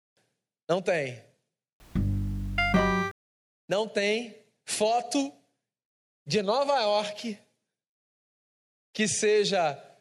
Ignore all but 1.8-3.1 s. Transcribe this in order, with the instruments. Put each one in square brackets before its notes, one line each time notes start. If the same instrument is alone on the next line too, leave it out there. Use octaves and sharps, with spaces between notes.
[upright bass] G1
[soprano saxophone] F5
[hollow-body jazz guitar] F#3 D#5 B5 [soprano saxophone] G4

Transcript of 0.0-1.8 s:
Não tem.